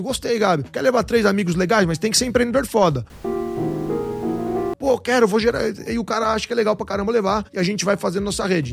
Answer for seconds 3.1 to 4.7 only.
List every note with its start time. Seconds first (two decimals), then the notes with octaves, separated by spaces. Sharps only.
3.24 D#2 F4 G4
3.57 D#3 G#3 C4 E4 F#4
3.89 A#1 G#4 A#4
4.22 A#2 F3 E4 F#4
4.38 F4
4.46 F#4
4.55 F4 G4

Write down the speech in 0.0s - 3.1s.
Gostei, Gabi. Quer levar três amigos legais, mas tem que ser empreendedor foda.